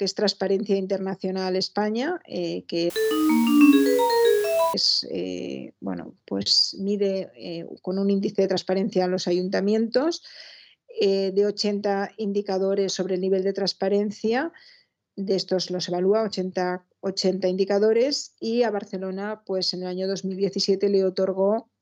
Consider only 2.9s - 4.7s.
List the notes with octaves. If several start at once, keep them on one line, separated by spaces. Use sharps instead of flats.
A4
D#4
A#3
D4
C#4
G#4
B4
A#5
A#4
G#4
E5
B5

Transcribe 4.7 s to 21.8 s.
es, bueno, pues mide con un índice de transparencia a los ayuntamientos, de 80 indicadores sobre el nivel de transparencia, de estos los evalúa 80, 80 indicadores y a Barcelona, pues en el año 2017 le otorgó